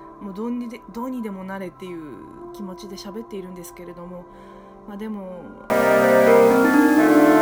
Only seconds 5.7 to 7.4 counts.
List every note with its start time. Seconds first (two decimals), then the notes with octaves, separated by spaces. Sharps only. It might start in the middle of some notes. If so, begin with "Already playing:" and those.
Already playing: C3 G3 A#3 D#4
5.81 D#5
6.04 C5
6.27 A#4
6.51 C4
6.64 D#4
6.74 D4
6.97 D3 A3 D4 D#4 F4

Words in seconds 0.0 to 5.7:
もうどうにでどうにでもなれっていう気持ちで喋っているんですけれども、まあ、でも